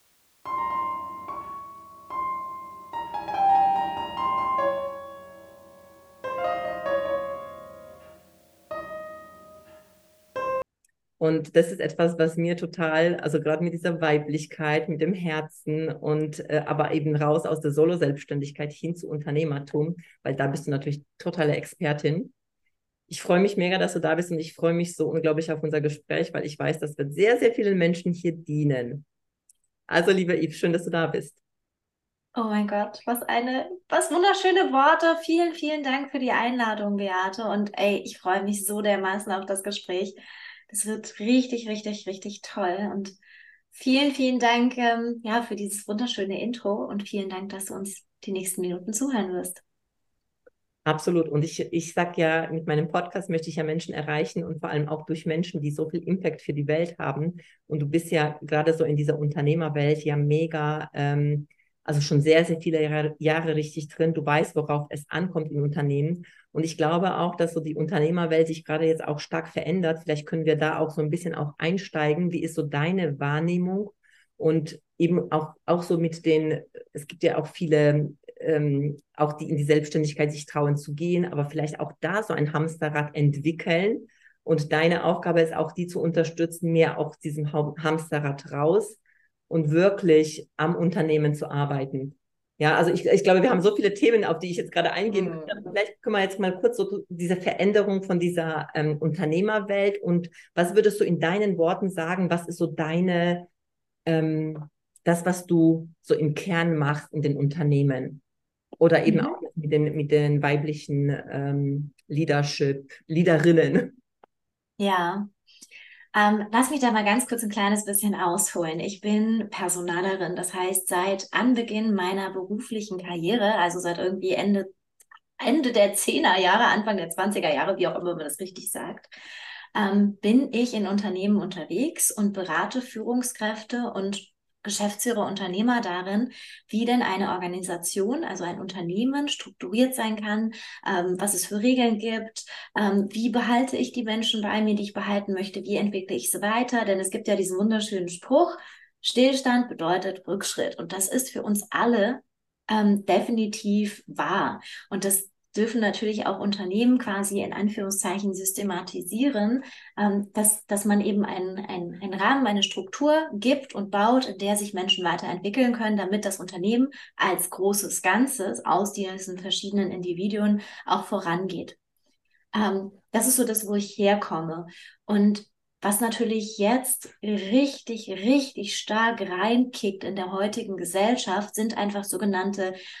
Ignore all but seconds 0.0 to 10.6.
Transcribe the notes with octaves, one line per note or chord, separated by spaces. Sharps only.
C6
A#5
C6
C#6
C6
A#5
G#5
G#5
G5
A#5
G#5
A#5
A#5
C6
C6
C#5
C5
F5
D#5
D#5
C#5
C#5
D#5
C5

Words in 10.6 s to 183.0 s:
und das ist etwas, was mir total, also gerade mit dieser Weiblichkeit, mit dem Herzen und äh, aber eben raus aus der Solo-Selbstständigkeit hin zu Unternehmertum, weil da bist du natürlich totale Expertin. Ich freue mich mega, dass du da bist und ich freue mich so unglaublich auf unser Gespräch, weil ich weiß, dass wir sehr, sehr vielen Menschen hier dienen. Also, liebe Yves, schön, dass du da bist. Oh mein Gott, was eine, was wunderschöne Worte. Vielen, vielen Dank für die Einladung, Beate. Und ey, ich freue mich so dermaßen auf das Gespräch. Das wird richtig, richtig, richtig toll. Und vielen, vielen Dank ähm, ja, für dieses wunderschöne Intro und vielen Dank, dass du uns die nächsten Minuten zuhören wirst. Absolut. Und ich, ich sag ja, mit meinem Podcast möchte ich ja Menschen erreichen und vor allem auch durch Menschen, die so viel Impact für die Welt haben. Und du bist ja gerade so in dieser Unternehmerwelt ja mega ähm, also schon sehr, sehr viele Jahre, richtig drin. Du weißt, worauf es ankommt in Unternehmen. Und ich glaube auch, dass so die Unternehmerwelt sich gerade jetzt auch stark verändert. Vielleicht können wir da auch so ein bisschen auch einsteigen. Wie ist so deine Wahrnehmung? Und eben auch, auch so mit den, es gibt ja auch viele, ähm, auch die in die Selbstständigkeit sich trauen zu gehen, aber vielleicht auch da so ein Hamsterrad entwickeln. Und deine Aufgabe ist auch, die zu unterstützen, mehr auf diesem Hamsterrad raus und wirklich am Unternehmen zu arbeiten. Ja, also ich, ich glaube, wir haben so viele Themen, auf die ich jetzt gerade eingehen mhm. Vielleicht können wir jetzt mal kurz so diese Veränderung von dieser ähm, Unternehmerwelt und was würdest du in deinen Worten sagen? Was ist so deine, ähm, das, was du so im Kern machst in den Unternehmen? Oder eben mhm. auch mit den, mit den weiblichen ähm, Leadership, Leaderinnen? Ja, ähm, lass mich da mal ganz kurz ein kleines bisschen ausholen. Ich bin Personalerin, das heißt, seit Anbeginn meiner beruflichen Karriere, also seit irgendwie Ende, Ende der 10er Jahre, Anfang der 20er Jahre, wie auch immer man das richtig sagt, ähm, bin ich in Unternehmen unterwegs und berate Führungskräfte und Geschäftsführer, Unternehmer darin, wie denn eine Organisation, also ein Unternehmen strukturiert sein kann, ähm, was es für Regeln gibt, ähm, wie behalte ich die Menschen bei mir, die ich behalten möchte, wie entwickle ich sie weiter, denn es gibt ja diesen wunderschönen Spruch, Stillstand bedeutet Rückschritt und das ist für uns alle ähm, definitiv wahr. Und das dürfen natürlich auch Unternehmen quasi in Anführungszeichen systematisieren, ähm, dass, dass man eben einen, einen, einen Rahmen, eine Struktur gibt und baut, in der sich Menschen weiterentwickeln können, damit das Unternehmen als großes Ganzes aus diesen verschiedenen Individuen auch vorangeht. Ähm, das ist so das, wo ich herkomme. Und was natürlich jetzt richtig, richtig stark reinkickt in der heutigen Gesellschaft, sind einfach sogenannte